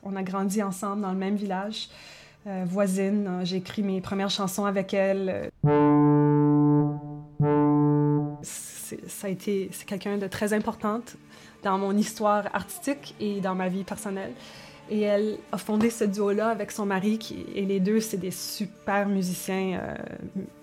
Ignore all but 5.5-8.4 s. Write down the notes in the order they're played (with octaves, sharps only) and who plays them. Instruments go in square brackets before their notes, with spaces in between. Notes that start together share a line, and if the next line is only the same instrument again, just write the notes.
[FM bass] D3
D3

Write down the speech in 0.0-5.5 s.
On a grandi ensemble dans le même village, voisine. J'ai écrit mes premières chansons avec elle.